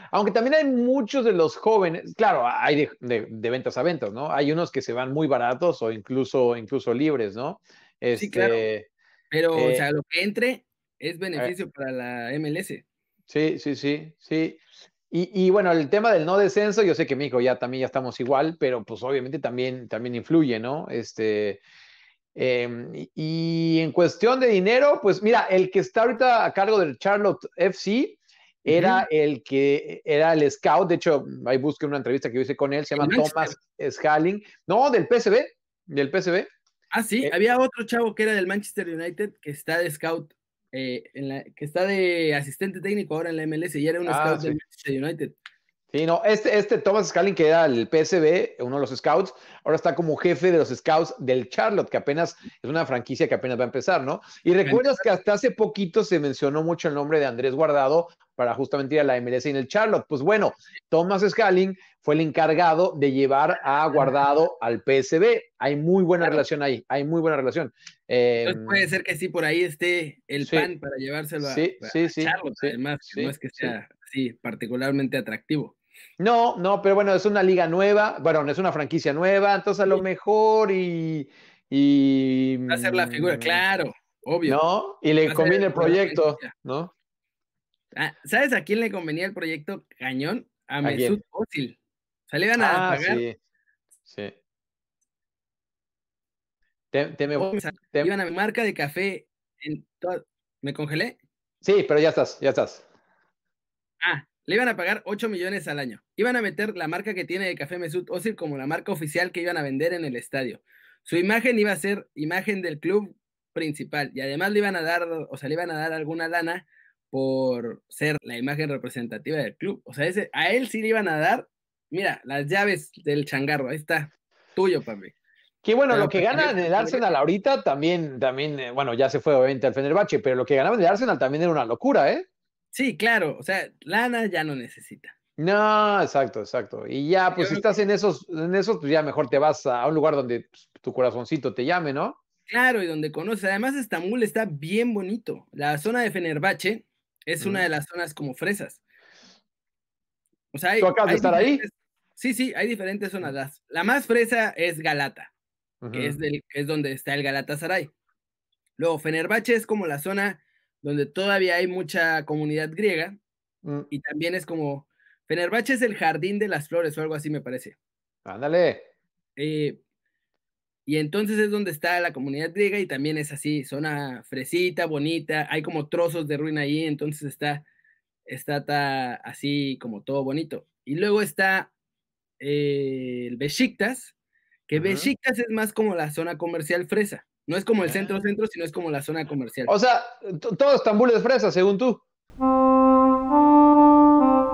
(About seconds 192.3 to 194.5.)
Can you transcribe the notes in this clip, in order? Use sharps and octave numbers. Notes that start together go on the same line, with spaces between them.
C4
D4
D4
C4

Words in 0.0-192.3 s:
Aunque también hay muchos de los jóvenes, claro, hay de, ventas a ventas, ¿no? Hay unos que se van muy baratos o incluso, incluso libres, ¿no? sí, claro. Este, Pero, o sea, eh, lo que entre es beneficio eh, para la MLS. Sí, sí, sí, sí. Y, bueno, el tema del no descenso, yo sé que México ya también ya estamos igual, pero pues obviamente también, también influye, ¿no? Este, em, y, en cuestión de dinero, pues mira, el que está ahorita a cargo del Charlotte FC, era el que era el scout, de hecho, ahí busqué una entrevista que yo hice con él, se llama Thomas Scaling, no, del PSB, del PSB. Ah, sí, eh, había otro chavo que era del Manchester United que está de scout, eh, en la, que está de asistente técnico ahora en la MLS y era un ah, scout del Manchester United. Sí, no, este, este Thomas Scaling, que era el PSB, uno de los scouts, ahora está como jefe de los scouts del Charlotte, que apenas es una franquicia que apenas va a empezar, ¿no? Y recuerdas que hasta hace poquito se mencionó mucho el nombre de Andrés Guardado para justamente ir a la MLS en el Charlotte. Pues bueno, Thomas Scaling fue el encargado de llevar a Guardado al PSB. Hay muy buena relación ahí, hay muy buena relación. Em, puede ser que sí, por ahí esté el pan para llevárselo a, Charlotte, además, no es que sea así particularmente atractivo. No, no, pero bueno, es una liga nueva, bueno, es una franquicia nueva, entonces a lo mejor y... y Va a ser la figura, mm, claro, obvio. ¿No? Y le conviene el proyecto, ¿no? Ah, ¿Sabes a quién le convenía el proyecto cañón? A Mesut Özil. Iban a ah, pagar. Sí, sí. Te, me, Iban a mi marca de café en ¿Me congelé? Sí, pero ya estás, ya estás. Ah, le iban a pagar 8 millones al año. Iban a meter la marca que tiene de Café Mesut Özil como la marca oficial que iban a vender en el estadio. Su imagen iba a ser imagen del club principal y además le iban a dar, o sea, le iban a dar alguna lana por ser la imagen representativa del club. O sea, ese, a él sí le iban a dar, mira, las llaves del changarro, ahí está, tuyo, papi. Que bueno, lo que gana en el Arsenal ahorita también, también, eh, bueno, ya se fue obviamente al Fenerbahce, pero lo que ganaba en el Arsenal también era una locura, ¿eh? Sí, claro, o sea, lana ya no necesita. No, exacto, exacto. Y ya, pues si estás en esos, en esos, pues ya mejor te vas a un lugar donde pues, tu corazoncito te llame, ¿no? Claro, y donde conoces. Además, Estambul está bien bonito. La zona de Fenerbahce es una de las zonas como fresas. O sea, hay, ¿Tú acabas de estar ahí? Sí, sí, hay diferentes zonas. La más fresa es Galata, que es, del, es donde está el Galatasaray. Luego, Fenerbahce es como la zona donde todavía hay mucha comunidad griega, mm. y también es como, Fenerbahce es el jardín de las flores o algo así me parece. Ándale. Eh, y entonces es donde está la comunidad griega y también es así, zona fresita, bonita, hay como trozos de ruina ahí, entonces está, está así como todo bonito. Y luego está eh, el Besiktas, que Besiktas es más como la zona comercial fresa. No es como el centro-centro, sino es como la zona comercial. O sea, todo Estambul es fresa, según tú.